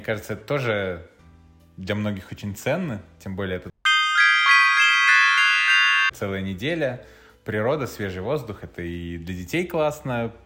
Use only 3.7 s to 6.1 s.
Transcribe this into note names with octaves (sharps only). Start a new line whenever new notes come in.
D#6 G6 C7 D#7 G7
F6 G#6 B6 D7
C#6 F6 G#6 B6 D#7
G#6 C7 E7 G7
F#6 A6 C7 D#7
G#6 C7 F7
G6 C7 F7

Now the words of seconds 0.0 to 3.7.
кажется, это тоже для многих очень ценно, тем более это